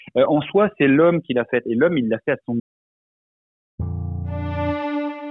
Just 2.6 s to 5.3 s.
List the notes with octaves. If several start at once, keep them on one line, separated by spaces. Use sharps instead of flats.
F2 A#2 D3
D4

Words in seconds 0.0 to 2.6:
euh, en soi, c'est l'homme qui l'a fait, et l'homme il l'a fait à son